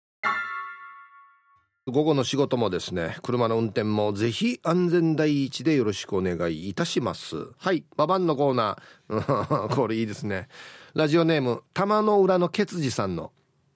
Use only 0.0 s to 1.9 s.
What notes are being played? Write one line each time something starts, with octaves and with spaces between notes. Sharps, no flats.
C#6 E6 F6 A6 B6 C7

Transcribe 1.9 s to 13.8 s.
午後の仕事もですね車の運転もぜひ安全第一でよろしくお願いいたします。はいババンのコーナー。これいいですね。ラジオネーム玉の裏のケツジさんの。